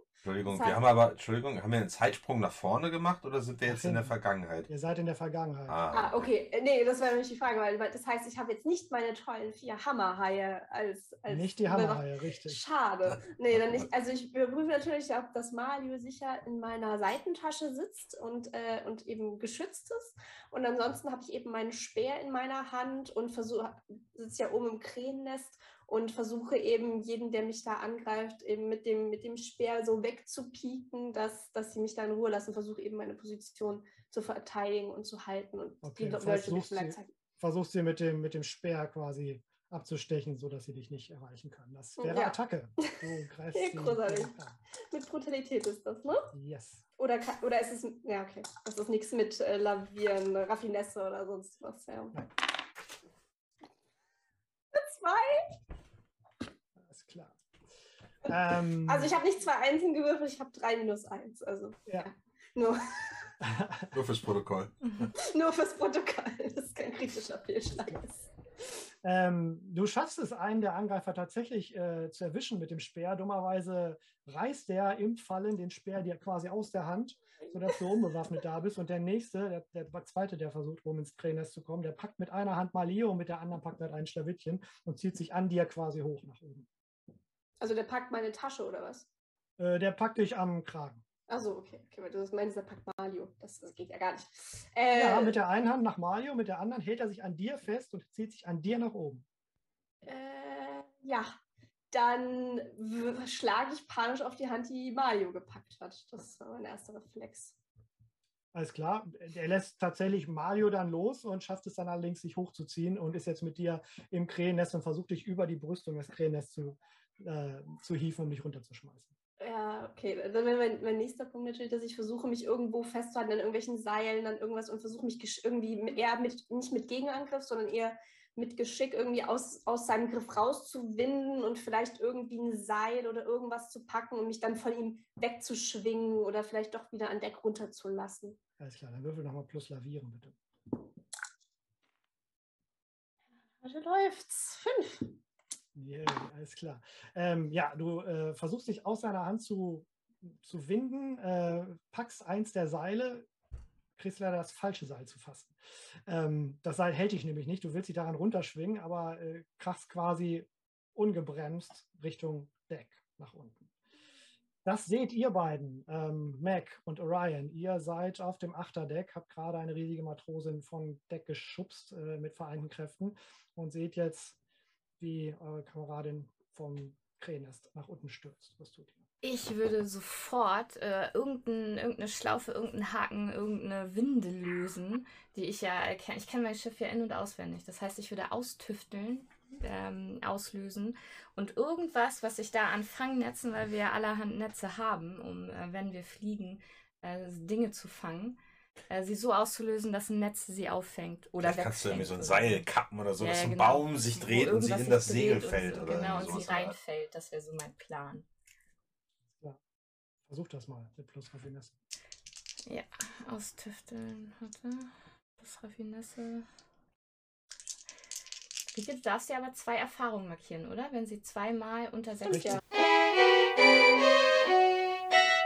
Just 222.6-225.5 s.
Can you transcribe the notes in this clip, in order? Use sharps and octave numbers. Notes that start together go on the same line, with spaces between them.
E4 G#4
F#4 G4 A#4 B4
C4 G#4 B4 D5 B5 D7
C5 C#5 D#5
F#4
E5 F#5 A#6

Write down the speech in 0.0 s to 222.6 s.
Entschuldigung, Zeit- wir haben aber, Entschuldigung, haben wir einen Zeitsprung nach vorne gemacht oder sind wir jetzt in der. Vergangenheit? Ihr seid in der Vergangenheit. Ah, okay. Äh, Nee, das wäre nämlich die Frage, weil das heißt, ich habe jetzt nicht meine tollen vier Hammerhaie als, als Nicht die Hammerhaie, richtig. Schade. Nee, dann nicht. Also ich überprüfe natürlich, ob das Malio sicher in meiner Seitentasche sitzt und, äh, und eben geschützt ist. Und ansonsten habe ich eben meinen Speer in meiner Hand und versuche, sitze ja oben im Krähennest und versuche eben jeden, der mich da angreift, eben mit dem, mit dem Speer so wegzupieken, dass, dass sie mich da in Ruhe lassen, versuche eben meine Position zu verteidigen und zu halten und Okay, die Leute heißt, suchst vielleicht sie- zeigen. versuchst sie mit dem, mit dem Speer quasi abzustechen, sodass sie dich nicht erreichen kann. Das wäre Ja. Attacke. Du greifst Ja, großartig. Mit Brutalität ist das, ne? Yes. Oder, ka- oder ist es. Ja, okay. Das ist nichts mit äh, Lavieren, Raffinesse oder sonst was. Ja. Nein. Zwei? Alles klar. Ähm, Also ich habe nicht zwei Einsen gewürfelt, ich habe drei minus eins. Also Ja. nur, Nur fürs Protokoll. nur fürs Protokoll. Das ist kein kritischer Fehlschlag. Ähm, du schaffst es, einen der Angreifer tatsächlich äh, zu erwischen mit dem Speer. Dummerweise reißt der im Fallen den Speer dir quasi aus der Hand, sodass du unbewaffnet da bist. Und der nächste, der, der zweite, der versucht, rum ins Krähennest zu kommen, der packt mit einer Hand Malio und mit der anderen packt er ein Schlawittchen und zieht sich an dir quasi hoch nach oben. Also der packt meine Tasche oder was? Äh, der packt dich am Kragen. Achso, okay. okay. weil Du meinst, der packt Mario. Das, das geht ja gar nicht. Äh, Ja, mit der einen Hand nach Malio, mit der anderen hält er sich an dir fest und zieht sich an dir nach oben. äh, ja. Dann schlage ich panisch auf die Hand, die Mario gepackt hat. Das war mein erster Reflex. Alles klar. Er lässt tatsächlich Mario dann los und schafft es dann allerdings, sich hochzuziehen und ist jetzt mit dir im Krähennest und versucht dich über die Brüstung des Krähennests zu, äh, zu hieven, um dich runterzuschmeißen. Ja, okay. Dann wäre mein, mein nächster Punkt natürlich, dass ich versuche, mich irgendwo festzuhalten an irgendwelchen Seilen, an irgendwas und versuche mich irgendwie eher mit, nicht mit Gegenangriff, sondern eher mit Geschick irgendwie aus, aus seinem Griff rauszuwinden und vielleicht irgendwie ein Seil oder irgendwas zu packen und mich dann von ihm wegzuschwingen oder vielleicht doch wieder an Deck runterzulassen. Alles klar, dann würfel nochmal plus lavieren, bitte. Also läuft's. Fünf. Yeah, alles klar. Ähm, ja, du äh, versuchst dich aus seiner Hand zu, zu winden, äh, packst eins der Seile, kriegst leider das falsche Seil zu fassen. Ähm, das Seil hält dich nämlich nicht, du willst dich daran runterschwingen, aber äh, krachst quasi ungebremst Richtung Deck nach unten. Das seht ihr beiden, ähm, Mac und Orion. Ihr seid auf dem Achterdeck, habt gerade eine riesige Matrosin von Deck geschubst äh, mit vereinten Kräften und seht jetzt, wie eure Kameradin vom Krähennest nach unten stürzt. Was tut ihr? Ich würde sofort äh, irgendein, irgendeine Schlaufe, irgendeinen Haken, irgendeine Winde lösen, die ich ja kenne. Ich kenne mein Schiff ja in- und auswendig. Das heißt, ich würde austüfteln, ähm, auslösen und irgendwas, was ich da an Fangnetzen, weil wir ja allerhand Netze haben, um, äh, wenn wir fliegen, äh, Dinge zu fangen, äh, sie so auszulösen, dass ein Netz sie auffängt oder Vielleicht kannst du irgendwie so ein Seil kappen oder so, Ja, dass ja, ein genau. Baum sich dreht und sie in das Segel fällt so, oder Genau, und sie reinfällt. Das wäre so mein Plan. Versucht das mal mit plus Raffinesse. Ja, austüfteln. Warte. Das Raffinesse. Du darfst dir aber zwei Erfahrungen markieren, oder? Wenn sie zweimal unter sechs ja.